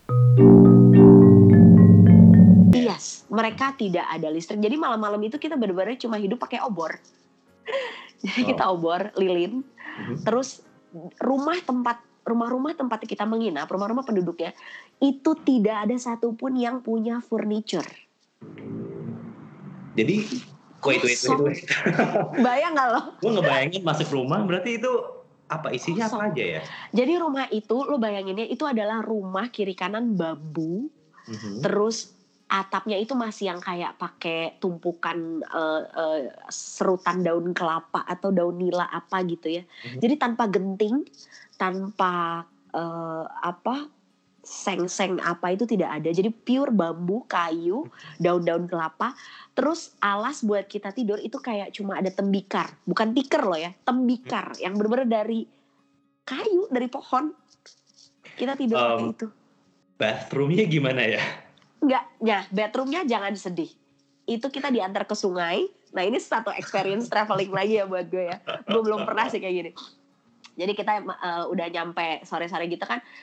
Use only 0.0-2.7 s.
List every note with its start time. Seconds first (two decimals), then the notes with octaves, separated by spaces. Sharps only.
0.09 B2
0.37 F#3 A#3 D4 G4
0.65 B2
0.93 F#3 A#3 D4 G4
1.22 G#2
1.50 F3 A3
1.77 G#2
2.06 F3 A3
2.34 F#3